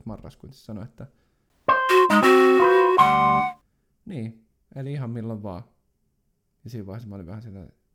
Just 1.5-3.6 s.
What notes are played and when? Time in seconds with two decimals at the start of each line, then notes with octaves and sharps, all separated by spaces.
1.68 C5
1.90 F#4
2.10 G#3 D#4
2.23 C4 F#4
2.60 F4 B4 C5
2.98 D2 G3 F#5 C6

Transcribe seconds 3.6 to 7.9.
niin, eli ihan milloin vaan. Ja siinä vaiheessa mä olin vähän sitä,